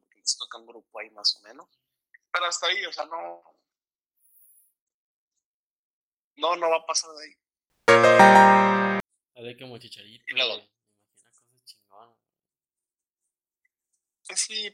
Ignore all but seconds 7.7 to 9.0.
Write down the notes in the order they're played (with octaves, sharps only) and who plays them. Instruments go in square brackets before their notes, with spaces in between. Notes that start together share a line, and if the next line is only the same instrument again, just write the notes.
[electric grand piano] A#2 A#4 C#5
C5 D#5
G3 G5 A#5
G5 A#5